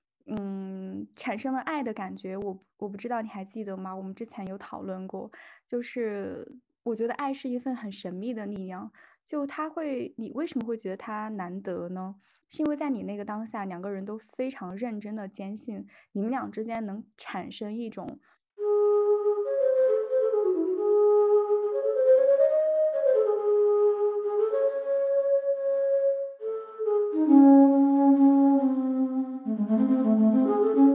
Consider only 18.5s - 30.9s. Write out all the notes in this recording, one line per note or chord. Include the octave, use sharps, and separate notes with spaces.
G#4
C#5
C5
C5
A4
C5
A4
G#4
F#4
E4
F#4
G#4
G#4
C#5
A4
C5
C5
C#5
C#5
D#5
D#5
C#5
C5
A4
G#4
G#4
G#4
A4
C#5
C#5
C#5
A4
G#4
D#4
C#4
C#4
C#4
C4
A3
G#3
A3
C4
C4
A3
A3
C4
G#4
A4
C#4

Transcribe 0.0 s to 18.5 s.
嗯，产生了爱的感觉。我我不知道你还记得吗？我们之前有讨论过，就是我觉得爱是一份很神秘的力量，就他会，你为什么会觉得他难得呢？是因为在你那个当下，两个人都非常认真的坚信，你们俩之间能产生一种